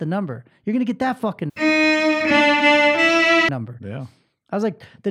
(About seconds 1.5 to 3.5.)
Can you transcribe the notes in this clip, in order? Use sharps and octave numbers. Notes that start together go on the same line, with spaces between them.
D#4
D4
D4
E4